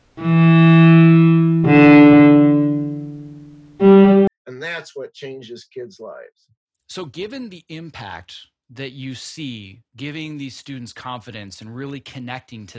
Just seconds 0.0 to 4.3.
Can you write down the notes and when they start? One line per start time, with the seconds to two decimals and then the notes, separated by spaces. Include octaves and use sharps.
0.22 E3
1.66 D3
3.81 G3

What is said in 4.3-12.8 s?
And that's what changes kids' lives. So, given the impact that you see giving these students confidence and really connecting to